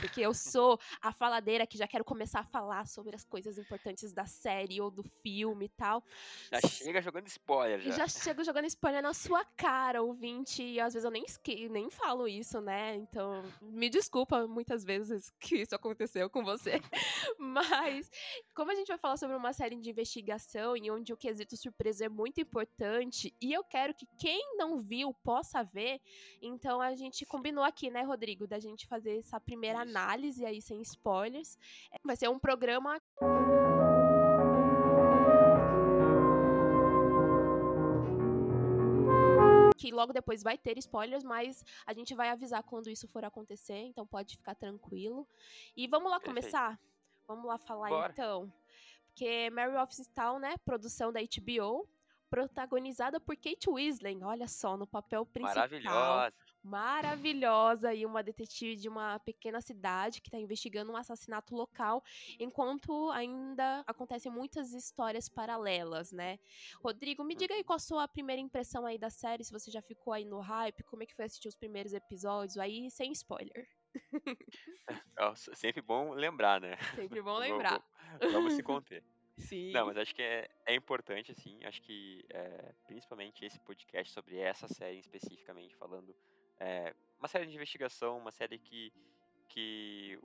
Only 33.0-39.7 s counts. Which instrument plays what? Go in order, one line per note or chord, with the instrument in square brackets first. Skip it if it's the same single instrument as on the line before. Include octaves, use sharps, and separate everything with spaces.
[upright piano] E2 [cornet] C#5
[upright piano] C4
[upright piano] C#3 [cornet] C#5
[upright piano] E3
[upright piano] E2 [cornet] D#5
[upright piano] C4
C#3
E3
[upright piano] E2 [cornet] C#5
[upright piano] C4
C#3
E3
[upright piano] E2 [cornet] C#5
[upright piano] C4
[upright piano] C#3 [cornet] D#5
[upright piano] E3
[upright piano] C2 [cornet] C#5
[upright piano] F#3
C3
D#3
[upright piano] C2 [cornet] C5
[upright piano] F#3
C3
D#3
C2
F#3
C3
D#3
C2
F#3
C3
D#3
E1
F#3
D#2
C#3
E1
F#3
D#2
C#3
[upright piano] E1 [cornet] C5
[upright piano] F#3
[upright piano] D#2 [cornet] G#4
[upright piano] C#3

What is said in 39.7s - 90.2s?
que logo depois vai ter spoilers, mas a gente vai avisar quando isso for acontecer, então pode ficar tranquilo. E vamos lá começar? Vamos lá falar Bora. então. Porque Mary of Town, né, produção da HBO, protagonizada por Kate Winslet, olha só, no papel principal. Maravilhosa. Maravilhosa e uma detetive de uma pequena cidade que está investigando um assassinato local, enquanto ainda acontecem muitas histórias paralelas, né? Rodrigo, me diga aí qual a sua primeira impressão aí da série, se você já ficou aí no hype, como é que foi assistir os primeiros episódios aí, sem spoiler. Sempre bom lembrar, né? Sempre bom lembrar. Vamos, vamos se conter. Sim. Não, mas acho que é, é importante, assim, acho que é, principalmente esse podcast sobre essa série especificamente, falando é, uma série de investigação, uma série que, que